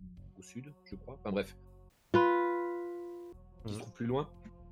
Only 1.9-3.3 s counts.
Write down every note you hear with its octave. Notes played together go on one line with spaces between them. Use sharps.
F4 B4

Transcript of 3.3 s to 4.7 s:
qui se trouve plus loin.